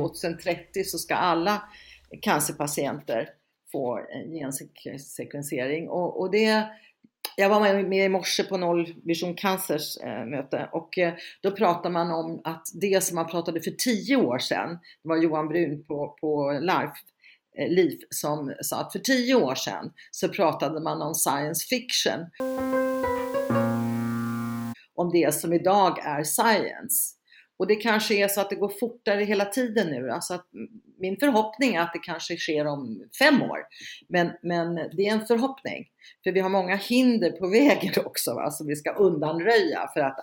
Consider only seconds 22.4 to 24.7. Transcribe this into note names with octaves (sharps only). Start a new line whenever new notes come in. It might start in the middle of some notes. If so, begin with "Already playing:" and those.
Already playing: C4 C5
C4
C5
C4 B4
C#5
A#2
C#5